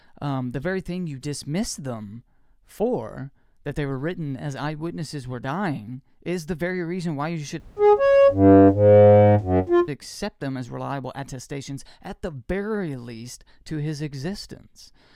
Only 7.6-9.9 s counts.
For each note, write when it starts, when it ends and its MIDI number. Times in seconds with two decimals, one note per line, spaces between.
7.79 7.93 68
7.99 8.27 73
8.31 8.68 43
8.70 9.35 44
9.41 9.59 42
9.69 9.80 65